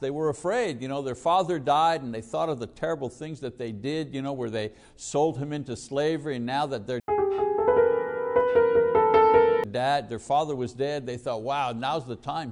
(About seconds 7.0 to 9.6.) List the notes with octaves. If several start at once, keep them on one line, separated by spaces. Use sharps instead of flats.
G#4
G4
G#4
A4
B4
A#4
B4
A#4
A#4
A4
A4
A#4